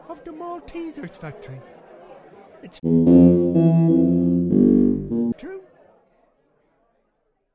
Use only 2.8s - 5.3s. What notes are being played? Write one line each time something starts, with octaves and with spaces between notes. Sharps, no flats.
E2
F2
F2
E3
F2
G1
A#2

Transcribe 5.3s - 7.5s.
true.